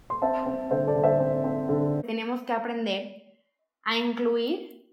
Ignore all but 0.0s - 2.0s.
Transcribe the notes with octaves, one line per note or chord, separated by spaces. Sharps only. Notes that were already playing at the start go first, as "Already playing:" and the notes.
C6
C4 E5 A5
C4
D3 C5 E5
A4 D5
D3
C5 E5
C4
C4
D3